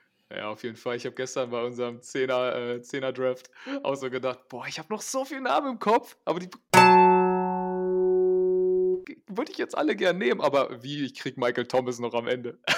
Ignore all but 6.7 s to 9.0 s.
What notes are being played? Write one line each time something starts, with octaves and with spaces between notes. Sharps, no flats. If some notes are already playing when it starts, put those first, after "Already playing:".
F#3 A5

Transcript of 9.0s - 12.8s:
würde ich jetzt alle gern nehmen. Aber wie, ich kriege Michael Thomas noch am Ende.